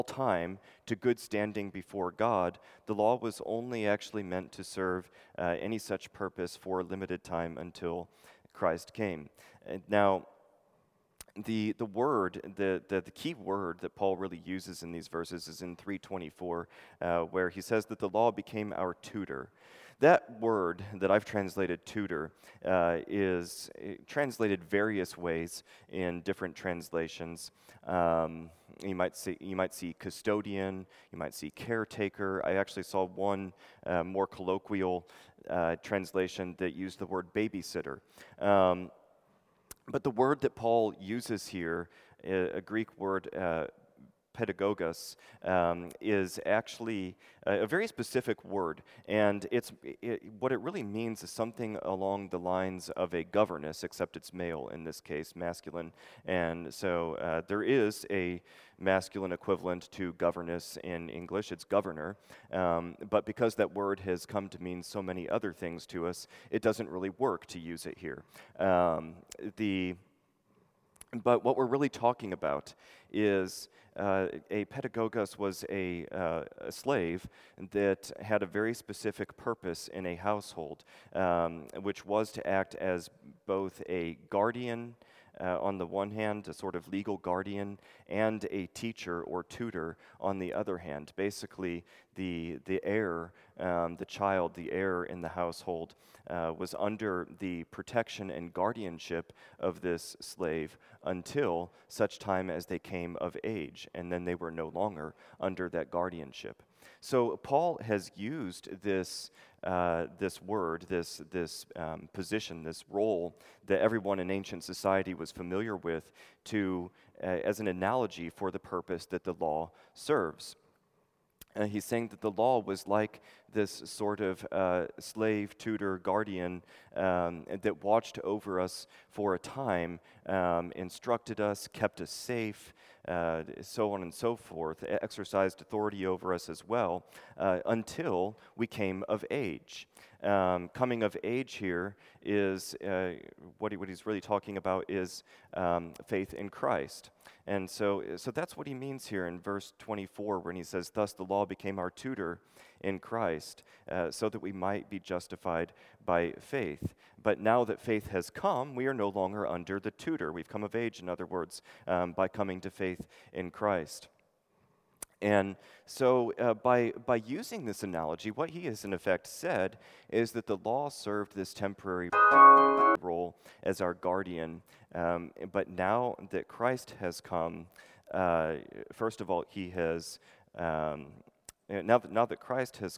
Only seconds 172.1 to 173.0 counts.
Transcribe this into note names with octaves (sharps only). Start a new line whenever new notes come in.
G#4 B4 C5 D#5
C#3 C#4 D#4 C#6
C6
E4 F#4 C#5